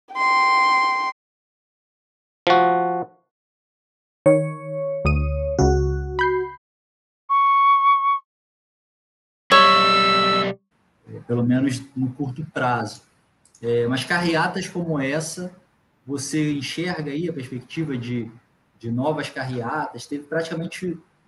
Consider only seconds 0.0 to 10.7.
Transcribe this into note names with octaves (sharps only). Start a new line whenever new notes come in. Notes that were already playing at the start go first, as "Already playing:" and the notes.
G5 C6
F3 F#4
D#3 C#5
D2 D#6 D#7
C#2 C#3 F#4
B5 G6 C7
C#6
B1 G3 C#5 E6